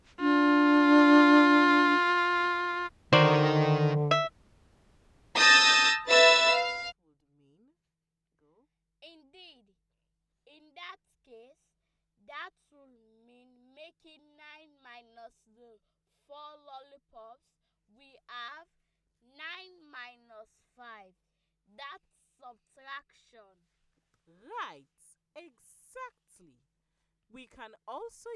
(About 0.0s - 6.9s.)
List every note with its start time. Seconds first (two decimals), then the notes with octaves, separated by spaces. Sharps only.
0.20 D4 F4
3.13 D3 D#3 F#4 A#4 C5 D5
4.11 E5
5.37 A5 D#6 E6 G6 A6 A#6
6.09 B4 E5 E6 A6
6.51 F5